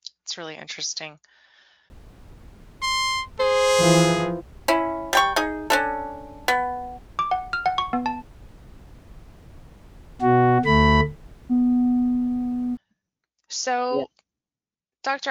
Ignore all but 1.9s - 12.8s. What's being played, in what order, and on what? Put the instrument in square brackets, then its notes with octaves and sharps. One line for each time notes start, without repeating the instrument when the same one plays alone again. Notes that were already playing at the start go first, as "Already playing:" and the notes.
[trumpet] C6
[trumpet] G#4 [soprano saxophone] C5
[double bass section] E3 F3
[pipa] C#4 E4
G3 G5 C#6
D#4 G#4
C#4 D4 A4
B3
[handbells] D6
F#5
F6
F#5
C#6
B3
A5
[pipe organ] B2 F#4
D2 A3 B5
[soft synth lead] B3